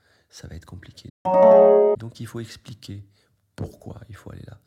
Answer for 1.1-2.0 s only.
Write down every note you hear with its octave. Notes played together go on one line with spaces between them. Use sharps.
F#3
D#4
A3
G#4